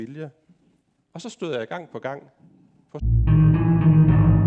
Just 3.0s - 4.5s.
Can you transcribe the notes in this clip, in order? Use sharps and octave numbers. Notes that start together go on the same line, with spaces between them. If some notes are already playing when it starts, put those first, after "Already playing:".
Already playing: A#1 A2
D#3
E3
D#3
A1 G#2 D#3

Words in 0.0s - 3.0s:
vilje. Og så stod jeg gang på gang på